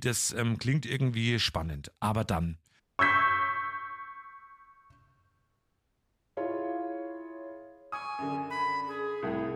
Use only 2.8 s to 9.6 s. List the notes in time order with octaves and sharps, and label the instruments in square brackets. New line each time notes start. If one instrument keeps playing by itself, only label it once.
[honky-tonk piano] C#6 E6 G6 B6
[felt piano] E4 F4 G#4 C#5
[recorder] G#5 [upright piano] C#6 D#6
[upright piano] F#2 D3
[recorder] B5
G#4
[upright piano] C2 A2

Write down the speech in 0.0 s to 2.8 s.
das ähm, klingt irgendwie spannend. Aber dann,